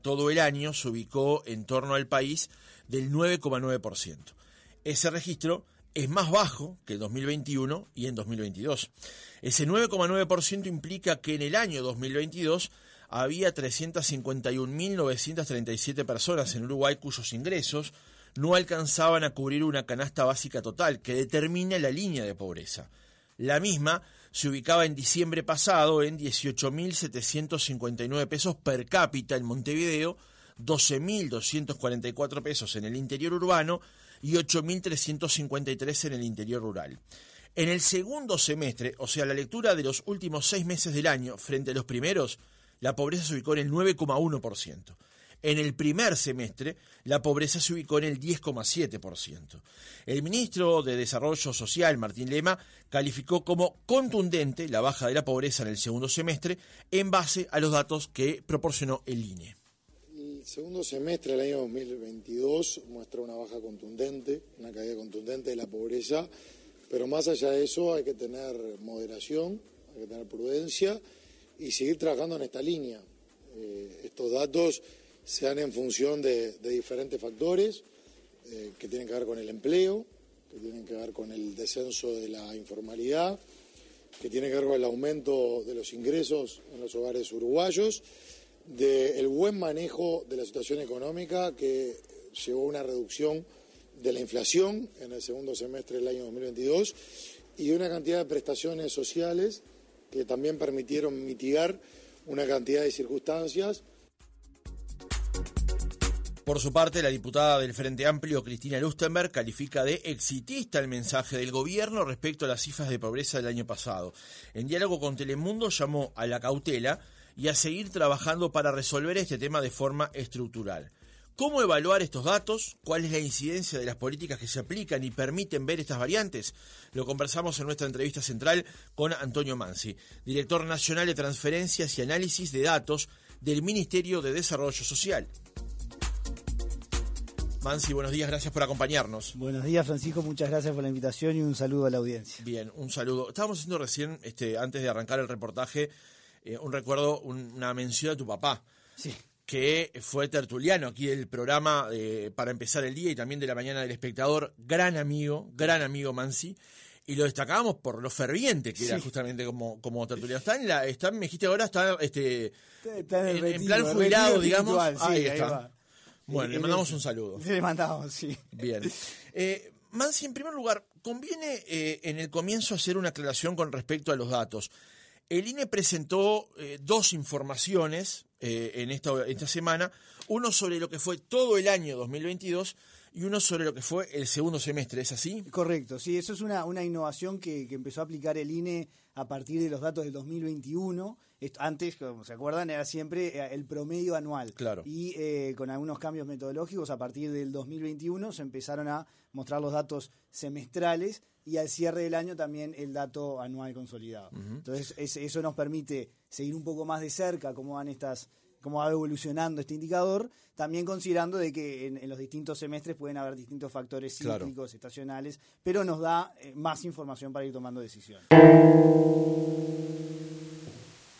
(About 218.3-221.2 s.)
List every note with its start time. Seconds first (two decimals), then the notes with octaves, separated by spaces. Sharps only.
218.31 D#3 E3